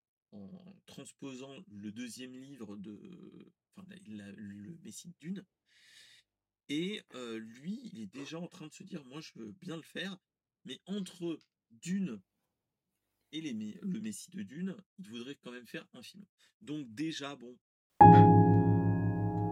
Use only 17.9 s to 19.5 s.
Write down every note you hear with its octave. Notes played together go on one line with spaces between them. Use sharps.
A1 G#2 F3 G#5